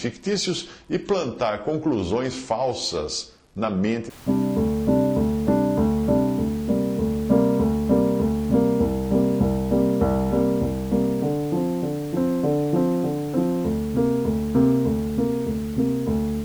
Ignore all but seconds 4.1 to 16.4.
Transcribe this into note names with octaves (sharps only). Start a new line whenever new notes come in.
C3 G3 D4
D2
C3 G3 D4
D2
C3 G3 D4
D2
C3 G3 D4
D2
C3 G3 A#3
D2
C3 G3 A#3
D2
C3 G3 A#3
D2
C3 G3 A#3
C2
C3 G3 A#3
C2
C3 G3 A#3
C2
C3 G3 A#3
C2
C3 G3 A#3
D3
F3 C4
D3
F3 C4
D3
F3 C4
D3
F3 C4
D2
C3 A#3
D2
C3 A#3
D2
C3 A#3
D2
C3 A#3
D2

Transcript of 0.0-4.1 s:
fictícios e plantar conclusões falsas na mente